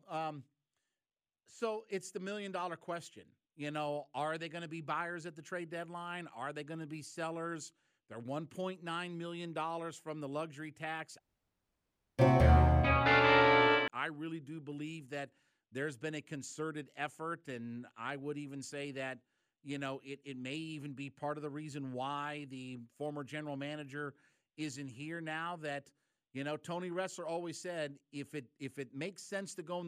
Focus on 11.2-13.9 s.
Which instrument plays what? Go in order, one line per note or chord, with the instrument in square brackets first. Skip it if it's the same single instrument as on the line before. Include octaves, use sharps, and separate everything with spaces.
[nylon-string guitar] C3 F#4
[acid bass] D#2 [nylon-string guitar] B2
[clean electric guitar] B3 [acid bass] C#4
[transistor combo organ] D4 A4 [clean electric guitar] B4 D5 F5
[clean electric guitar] E4 F4 A#4